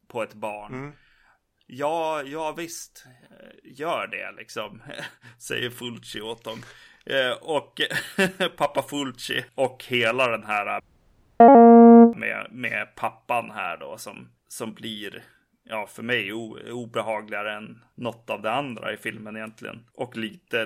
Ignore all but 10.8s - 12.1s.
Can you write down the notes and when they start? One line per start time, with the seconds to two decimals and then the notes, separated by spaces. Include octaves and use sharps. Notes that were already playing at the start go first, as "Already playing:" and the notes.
11.40 A#3
11.48 C#4
11.55 A#3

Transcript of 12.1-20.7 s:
med, med pappan här då som, som blir ja, för mig o, obehagligare än något av det andra i filmen egentligen. Och lite